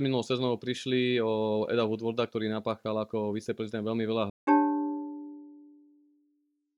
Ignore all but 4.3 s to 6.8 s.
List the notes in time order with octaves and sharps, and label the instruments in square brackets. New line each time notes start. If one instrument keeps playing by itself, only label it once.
[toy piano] D4 G4 C#5 A5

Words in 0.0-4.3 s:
minulou sezónou prišli o Eda Woodwarda, ktorý napáchal ako viceprezident veľmi veľa